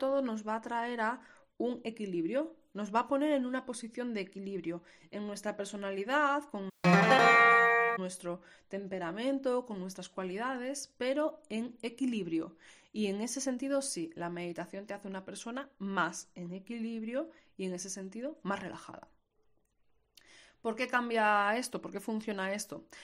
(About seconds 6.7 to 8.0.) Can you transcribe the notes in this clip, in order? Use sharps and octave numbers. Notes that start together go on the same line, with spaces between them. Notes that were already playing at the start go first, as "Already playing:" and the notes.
F3
G3
A3
C4
A#3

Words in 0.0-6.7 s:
todo nos va a traer a un equilibrio, nos va a poner en una posición de equilibrio en nuestra personalidad, con